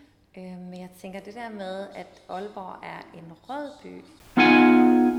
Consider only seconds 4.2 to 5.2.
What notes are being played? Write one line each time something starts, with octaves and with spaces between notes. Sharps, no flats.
B3 D#4 F4 G#4 F#5 G#5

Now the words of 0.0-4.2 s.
Øh, men jeg tænker det der med, at Aalborg er en rød by,